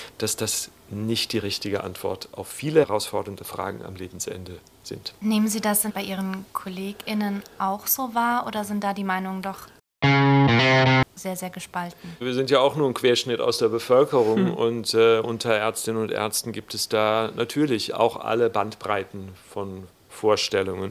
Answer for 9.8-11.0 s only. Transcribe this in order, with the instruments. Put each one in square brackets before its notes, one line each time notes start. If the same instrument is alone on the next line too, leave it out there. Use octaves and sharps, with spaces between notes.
[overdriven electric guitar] C#3
A#2
C3
C3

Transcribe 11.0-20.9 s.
sehr, sehr gespalten. Wir sind ja auch nur ein Querschnitt aus der Bevölkerung hm. und äh, unter Ärztinnen und Ärzten gibt es da natürlich auch alle Bandbreiten von Vorstellungen.